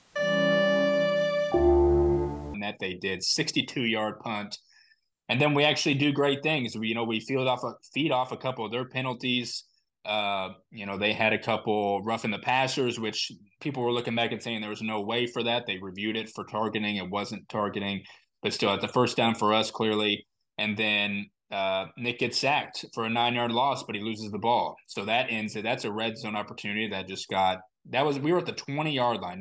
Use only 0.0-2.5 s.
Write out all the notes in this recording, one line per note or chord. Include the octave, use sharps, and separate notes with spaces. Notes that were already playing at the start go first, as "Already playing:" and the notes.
E3 G3 C#4 D5
D2 D3 F4 E5 G5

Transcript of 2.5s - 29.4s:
and that they did. 62 yard punt. And then we actually do great things. We, you know, we field off a feed off a couple of their penalties. Uh, you know, they had a couple roughing the passers, which people were looking back and saying there was no way for that. They reviewed it for targeting. It wasn't targeting, but still at the first down for us, clearly. And then uh, Nick gets sacked for a nine yard loss, but he loses the ball. So that ends it. That's a red zone opportunity that just got that was we were at the 20 yard line.